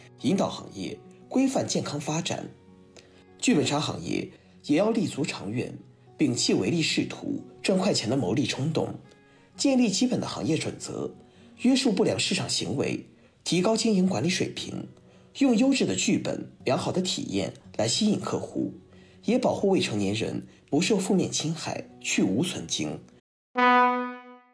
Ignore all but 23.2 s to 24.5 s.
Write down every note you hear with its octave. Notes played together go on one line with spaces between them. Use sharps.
B3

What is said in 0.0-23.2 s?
引导行业规范健康发展。剧本杀行业也要立足长远，摒弃唯利是图、赚快钱的牟利冲动，建立基本的行业准则，约束不良市场行为，提高经营管理水平。用优质的剧本、良好的体验来吸引客户，也保护未成年人不受负面侵害，去无存精，